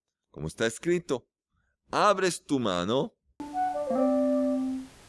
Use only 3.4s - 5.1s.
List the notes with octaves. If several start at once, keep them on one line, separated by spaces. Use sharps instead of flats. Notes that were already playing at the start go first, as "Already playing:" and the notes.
Already playing: D4
F#5
D5
A#3 C5
C4 D5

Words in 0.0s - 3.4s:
Como está escrito, abres tu mano